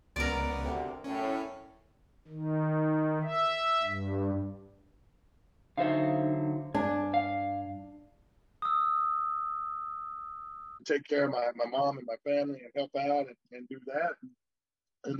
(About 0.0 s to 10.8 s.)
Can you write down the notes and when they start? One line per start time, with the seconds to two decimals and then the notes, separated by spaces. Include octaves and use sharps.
0.16 C#2 B3 A#4 D5
0.63 D2 C3
1.04 F#2 A2 C#4
2.28 D#3
3.23 E5
3.83 G2
5.78 D3 F#3 D#4 C5 E5 F5
6.74 G2 D4 G#5
7.14 F5
8.62 D#6 E6